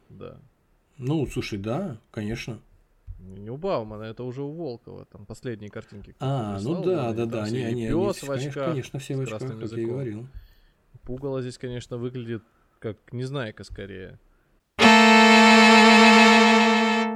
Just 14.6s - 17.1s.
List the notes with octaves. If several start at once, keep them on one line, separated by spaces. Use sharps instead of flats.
A3 A#3 A4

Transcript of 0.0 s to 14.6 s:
Да. Ну, слушай, да, конечно. Не у Баумана, это уже у Волкова, там последние картинки. А, ну да, да, да, они, они, пес в очках, конечно, все в очках, как я и говорил. Пугало здесь, конечно, выглядит как Незнайка скорее.